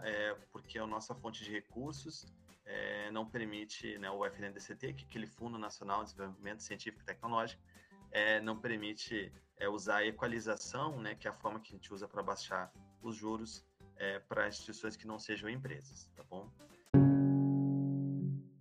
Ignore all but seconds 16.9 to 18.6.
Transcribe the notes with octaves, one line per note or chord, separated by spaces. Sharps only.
C#3 F#3